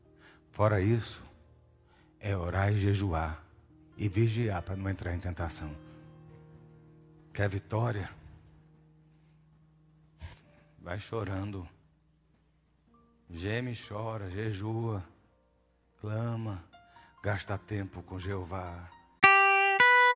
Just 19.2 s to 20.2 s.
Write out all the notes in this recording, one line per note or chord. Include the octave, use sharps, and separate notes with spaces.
G4
B4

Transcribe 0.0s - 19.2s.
Fora isso, é orar e jejuar e vigiar para não entrar em tentação. Quer vitória? Vai chorando. Geme e chora, jejua, clama, gasta tempo com Jeová.